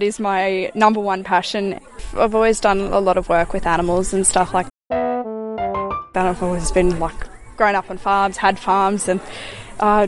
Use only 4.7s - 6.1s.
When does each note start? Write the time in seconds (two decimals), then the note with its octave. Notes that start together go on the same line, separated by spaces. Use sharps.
4.91 B3 E5
5.24 A3
5.58 G3 F5
5.74 C6
5.91 D6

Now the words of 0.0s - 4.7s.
is my number one passion. I've always done a lot of work with animals and stuff like